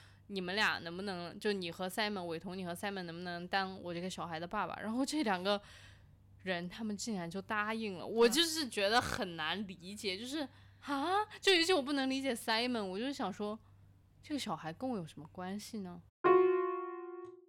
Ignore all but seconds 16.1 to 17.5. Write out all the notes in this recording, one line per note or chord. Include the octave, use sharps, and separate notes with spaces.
F4 F#4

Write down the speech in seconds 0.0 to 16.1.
你们俩能不能就你和 Simon 伟彤，你和 Simon 能不能当我这个小孩的爸爸？然后这两个人他们竟然就答应了，我就是觉得很难理解，就是 啊，就尤其我不能理解 Simon，我就是想说 这个小孩跟我有什么关系呢？